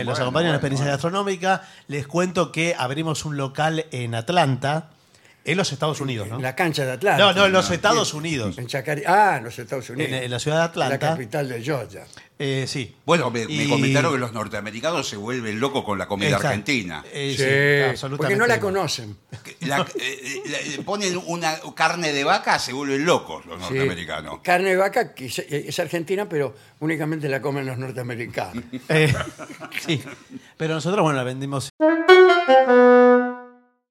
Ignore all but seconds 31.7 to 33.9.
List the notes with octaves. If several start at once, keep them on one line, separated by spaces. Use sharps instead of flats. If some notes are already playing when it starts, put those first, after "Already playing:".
D#4
E4
F#4
F4
C4
B3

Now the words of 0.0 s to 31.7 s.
los bueno, acompaño en la experiencia bueno. gastronómica. Les cuento que abrimos un local en Atlanta, en los Estados Unidos, ¿no? En la cancha de Atlanta. No, no, en los Estados Unidos. En Chacari- Ah, en los Estados Unidos. En, en la ciudad de la Atlanta. capital de Georgia. Eh, sí. Bueno, me, comentaron que los norteamericanos se vuelven locos con la comida Exacto. argentina. Eh, Sí, sí, absolutamente. porque no la conocen. La- eh, eh, la- ponen una carne de vaca, se vuelven locos los Sí. norteamericanos. Carne de vaca que es, es argentina, pero únicamente la comen los norteamericanos. Eh, sí. Pero nosotros, bueno, vendimos,